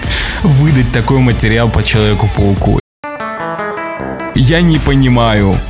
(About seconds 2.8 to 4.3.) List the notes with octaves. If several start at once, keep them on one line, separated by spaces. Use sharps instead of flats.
D4
A3
E3
G#3
E4
C2
E4